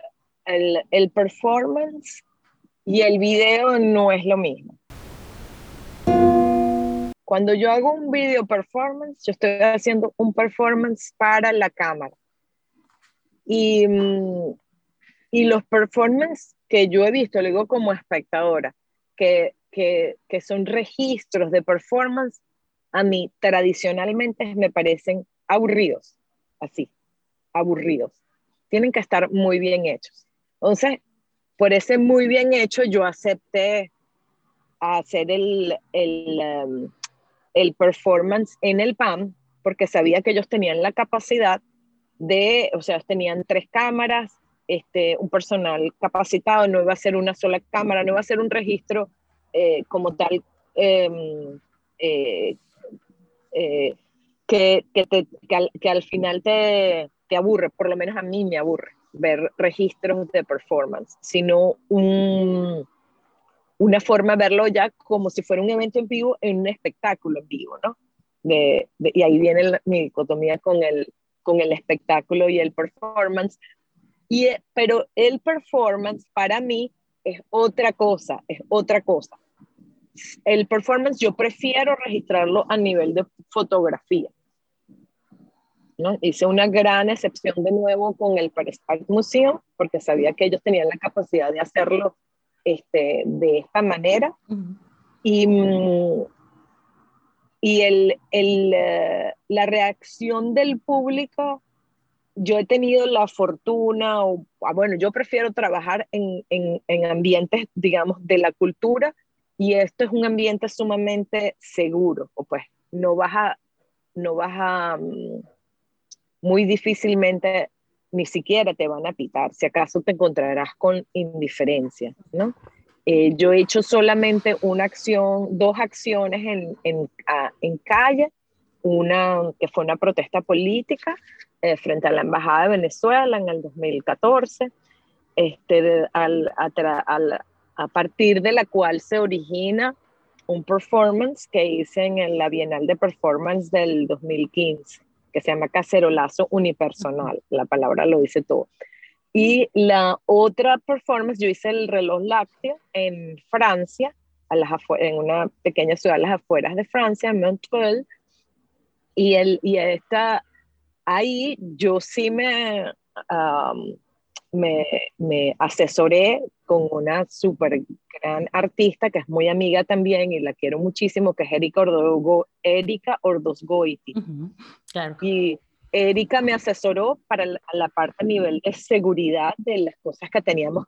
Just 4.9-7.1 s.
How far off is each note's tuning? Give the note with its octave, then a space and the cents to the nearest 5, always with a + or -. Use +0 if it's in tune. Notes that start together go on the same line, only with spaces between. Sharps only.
B3 -20 F4 +0